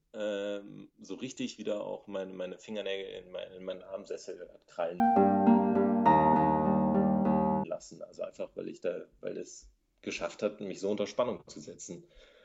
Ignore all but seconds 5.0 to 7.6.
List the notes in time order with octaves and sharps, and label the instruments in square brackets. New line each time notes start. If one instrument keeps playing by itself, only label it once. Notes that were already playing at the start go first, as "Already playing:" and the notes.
Already playing: [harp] A#3 F5 G5
G2
A#3
G2
D#2 A#5
D#2
G3
G3
D#2